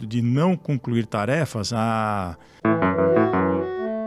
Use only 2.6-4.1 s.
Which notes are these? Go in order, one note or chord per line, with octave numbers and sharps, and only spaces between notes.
A2 E3
F#2
E3
F#2
F#4
A2
F#2 E3
F#4
A3